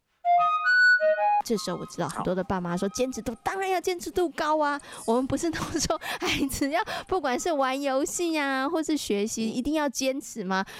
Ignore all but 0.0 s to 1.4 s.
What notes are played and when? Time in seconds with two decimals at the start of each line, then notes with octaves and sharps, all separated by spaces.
0.24 F5
0.38 D#6
0.64 F#6
0.99 D#5
1.17 G#5